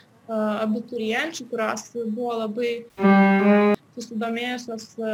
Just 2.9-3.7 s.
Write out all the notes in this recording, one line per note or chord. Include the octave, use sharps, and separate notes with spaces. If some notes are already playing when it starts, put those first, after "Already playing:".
G3
G#3